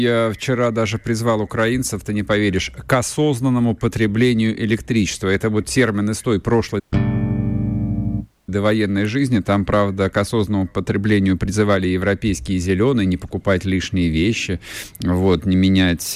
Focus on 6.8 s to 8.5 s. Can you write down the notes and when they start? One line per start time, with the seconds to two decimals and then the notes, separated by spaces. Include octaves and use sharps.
6.93 A1 G2 B2 A3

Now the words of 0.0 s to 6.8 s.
э, вчера даже призвал украинцев, ты не поверишь, к осознанному потреблению электричества. Это вот термин из той прошлой